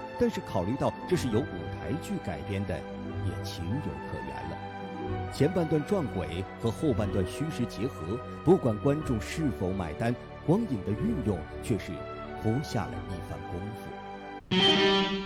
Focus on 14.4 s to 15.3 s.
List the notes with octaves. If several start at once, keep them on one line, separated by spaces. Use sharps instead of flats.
F#3
G4
D#4
G3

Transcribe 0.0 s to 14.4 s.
但是考虑到这是由舞台剧改编的，也情有可原了。前半段撞鬼和后半段虚实结合，不管观众是否买单，光影的运用却是颇下了一番功夫。